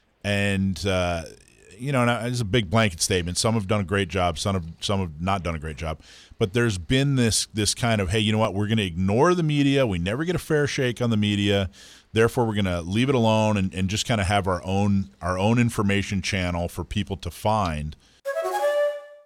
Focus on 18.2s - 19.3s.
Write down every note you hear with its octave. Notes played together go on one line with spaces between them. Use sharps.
C#5
E5
F#4
G#5
D5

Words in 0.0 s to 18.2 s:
and uh, you know, and it's a big blanket statement. Some have done a great job. Some have some have not done a great job. But there's been this this kind of hey, you know what? We're going to ignore the media. We never get a fair shake on the media. Therefore, we're going to leave it alone and, and just kind of have our own our own information channel for people to find.